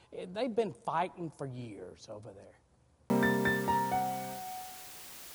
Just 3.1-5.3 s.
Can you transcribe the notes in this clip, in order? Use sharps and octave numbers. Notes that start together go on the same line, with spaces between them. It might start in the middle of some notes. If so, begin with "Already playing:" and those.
Already playing: C3 G3 A#3
A6
A6
A#5
F#5